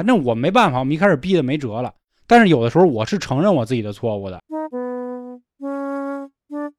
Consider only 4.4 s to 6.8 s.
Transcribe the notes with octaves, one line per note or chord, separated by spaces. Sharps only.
D#4
B3
C#4
D4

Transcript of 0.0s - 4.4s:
那我没办法，我们一开始逼的没辙了。但是有的时候我是承认我自己的错误的。